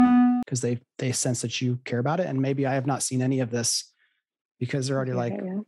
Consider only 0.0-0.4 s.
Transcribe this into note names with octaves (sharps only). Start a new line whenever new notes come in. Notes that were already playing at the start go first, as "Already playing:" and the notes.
Already playing: B3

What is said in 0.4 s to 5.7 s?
because they they sense that you care about it. And maybe i have not seen any of this because they're already like yeah.